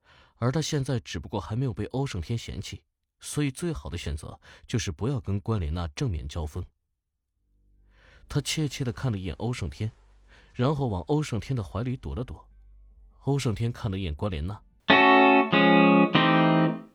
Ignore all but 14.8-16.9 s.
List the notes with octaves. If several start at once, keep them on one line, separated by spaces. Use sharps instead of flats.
A3 C#4 F#4 A4
F3 G#3 C#4
E3 A3 C4 D#4 G4